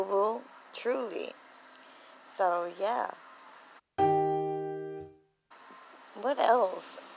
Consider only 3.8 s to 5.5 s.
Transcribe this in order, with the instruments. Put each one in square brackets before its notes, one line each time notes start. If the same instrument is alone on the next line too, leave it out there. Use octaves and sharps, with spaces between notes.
[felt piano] D#3 G4 G5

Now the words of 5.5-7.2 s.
What else